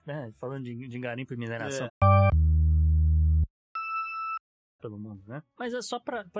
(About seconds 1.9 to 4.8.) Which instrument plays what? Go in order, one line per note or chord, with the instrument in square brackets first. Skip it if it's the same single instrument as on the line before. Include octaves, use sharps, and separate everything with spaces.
[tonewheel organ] G2 D5 G5 D6
D#2
E6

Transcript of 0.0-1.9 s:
né, falando de, de garimpo e mineração É.